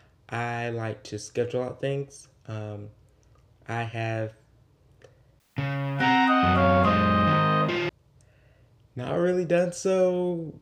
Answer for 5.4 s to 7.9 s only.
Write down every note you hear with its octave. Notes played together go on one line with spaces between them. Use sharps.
C#3
C4 F#5 A#5
D#5 F#5
F#2
C#5 F5
G#3 C5 D#5
D#3
F4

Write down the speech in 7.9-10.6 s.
not really done so